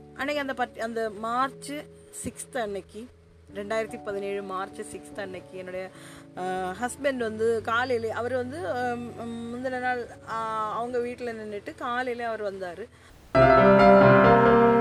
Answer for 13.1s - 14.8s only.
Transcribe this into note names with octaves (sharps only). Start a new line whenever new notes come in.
C3 E5
F5
E5
G3
G3 F5
C3
A#3 F5
A#3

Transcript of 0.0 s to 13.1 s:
அன்னைக்கு அந்த பட் அந்த மார்ச் சிக்ஸ்த் அன்னைக்கு ரெண்டாயிரத்தி பதினேழு மார்ச் சிக்ஸ்த் அன்னைக்கு என்னுடைய ஹஸ்பண்ட் வந்து காலையில் அவர் வந்து முந்தின நாள் அவங்க வீட்டில் நின்றுட்டு காலையில் அவர் வந்தார்.